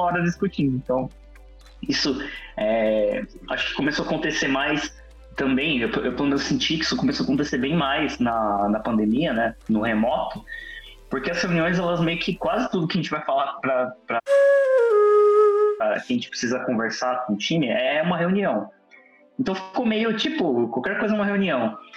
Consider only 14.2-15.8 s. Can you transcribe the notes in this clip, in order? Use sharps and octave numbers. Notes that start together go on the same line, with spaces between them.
C#5
C5
A#4
G#4